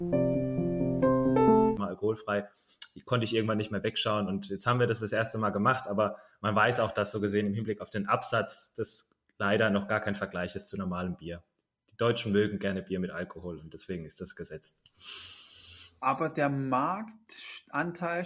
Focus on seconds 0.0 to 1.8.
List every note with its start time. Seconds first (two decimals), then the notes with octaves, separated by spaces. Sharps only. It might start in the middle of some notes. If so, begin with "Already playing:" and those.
Already playing: F3
0.12 C3 D5
0.35 C3
0.57 F3
0.80 C3
1.02 C3 C5
1.25 C3
1.36 A4
1.47 A3